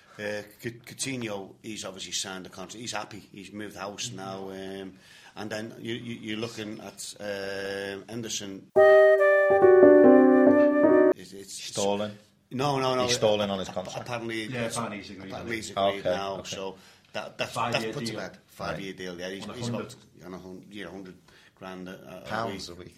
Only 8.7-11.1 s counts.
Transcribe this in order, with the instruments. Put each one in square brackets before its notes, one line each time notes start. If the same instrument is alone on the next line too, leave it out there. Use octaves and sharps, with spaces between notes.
[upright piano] G4 [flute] D#5
[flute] D5
[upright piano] G4
[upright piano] F#4 [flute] D5
[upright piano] D4
C4
D4
D#4
F#4